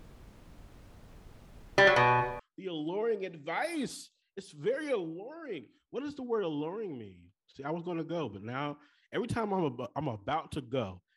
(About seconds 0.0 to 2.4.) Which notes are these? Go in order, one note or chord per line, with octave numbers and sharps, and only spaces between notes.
G3
F#3
B2